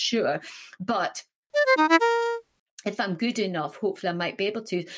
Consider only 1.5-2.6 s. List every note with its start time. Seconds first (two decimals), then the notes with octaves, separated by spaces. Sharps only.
1.54 D5
1.66 C5
1.77 D#4
1.89 E4
2.00 A#4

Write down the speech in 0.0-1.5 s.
sure, but